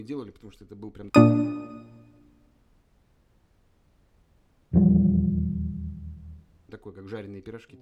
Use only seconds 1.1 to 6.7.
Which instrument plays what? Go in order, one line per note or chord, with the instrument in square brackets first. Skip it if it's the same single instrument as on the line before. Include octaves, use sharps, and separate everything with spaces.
[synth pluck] A#2 D4 D#6
[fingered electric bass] D#1 E2 F3 G3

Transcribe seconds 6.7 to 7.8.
такой, как жареные пирожки Ну,